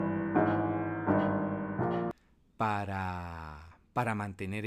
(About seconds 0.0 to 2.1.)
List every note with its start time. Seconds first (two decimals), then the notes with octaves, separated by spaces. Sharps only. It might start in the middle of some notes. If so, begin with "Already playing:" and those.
Already playing: G#1 G2 E3
0.35 G#1 G#2 E3
1.07 G#1 G2 D#3
1.78 A#1 A#2